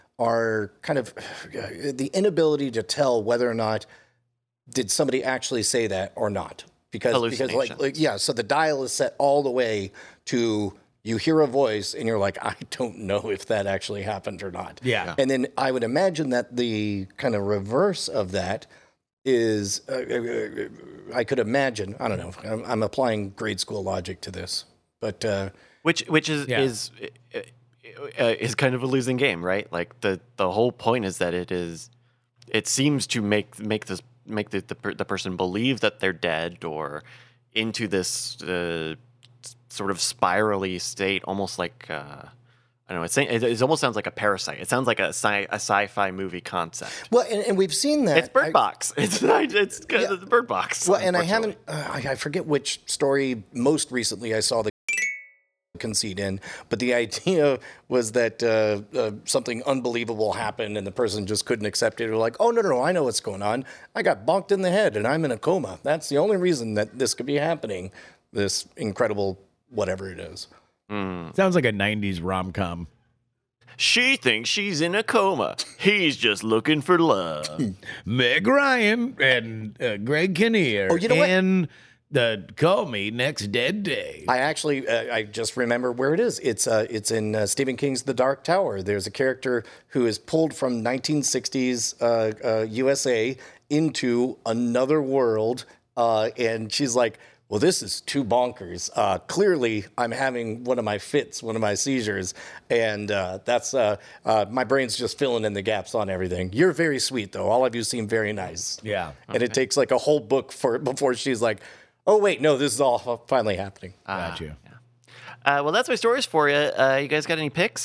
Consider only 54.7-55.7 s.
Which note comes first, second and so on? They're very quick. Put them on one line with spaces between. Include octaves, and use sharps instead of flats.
D7 E7 B6 C#7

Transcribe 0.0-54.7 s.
are kind of the inability to tell whether or not did somebody actually say that or not because because like, like yeah so the dial is set all the way to you hear a voice and you're like i don't know if that actually happened or not. Yeah. and then i would imagine that the kind of reverse of that is uh, uh, i could imagine i don't know i'm, I'm applying grade school logic to this but uh, which which is Yeah. is uh, uh, is kind of a losing game, right? Like the the whole point is that it is it seems to make make this make the the, the person believe that they're dead or into this uh, sort of spirally state, almost like. Uh, I don't know. It's, it, it almost sounds like a parasite. It sounds like a, sci, a sci-fi movie concept. well and, and we've seen that It's Bird I- Box. It's it's, it's Bird Box. Well, and I haven't, uh, I I forget which story most recently I saw the